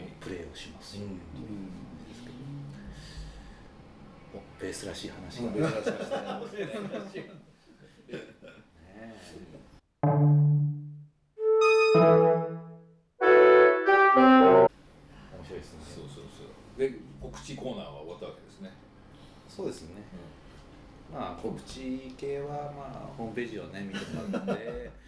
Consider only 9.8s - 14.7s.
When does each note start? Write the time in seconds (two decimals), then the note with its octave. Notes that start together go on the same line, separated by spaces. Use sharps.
10.03 D3
11.38 A4
11.61 D#6
11.95 E3
13.21 E4 F#4 A4 B4 C#5
13.85 G4
14.15 C4
14.40 F#2 C3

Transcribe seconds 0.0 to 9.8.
プレーをしますよ、うん。ですけどおベースらしい話が、うん ねえ。